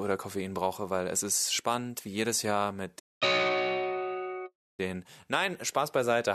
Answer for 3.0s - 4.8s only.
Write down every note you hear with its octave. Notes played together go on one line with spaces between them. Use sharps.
F#4 C#5 D#5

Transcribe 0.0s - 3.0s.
oder Koffein brauche, weil es ist spannend, wie jedes Jahr mit